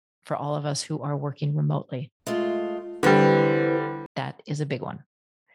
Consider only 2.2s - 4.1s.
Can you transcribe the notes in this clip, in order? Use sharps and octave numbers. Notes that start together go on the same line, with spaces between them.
G#3 A3 F4
D3 E3 G3 C4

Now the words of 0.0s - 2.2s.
for all of us who are working remotely.